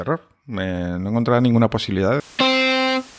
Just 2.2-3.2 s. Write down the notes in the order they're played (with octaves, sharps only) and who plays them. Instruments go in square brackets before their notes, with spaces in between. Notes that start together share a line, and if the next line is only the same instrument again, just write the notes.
[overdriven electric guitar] C4 C5